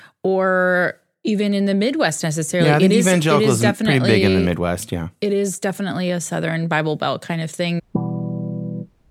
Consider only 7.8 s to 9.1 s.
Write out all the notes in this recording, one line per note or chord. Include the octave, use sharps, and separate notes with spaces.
B2 E3 G3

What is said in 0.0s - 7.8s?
or even in the Midwest necessarily. Yeah, I think it evangelicalism is, definitely pretty big in the Midwest. Yeah, it is definitely a Southern Bible Belt kind of thing.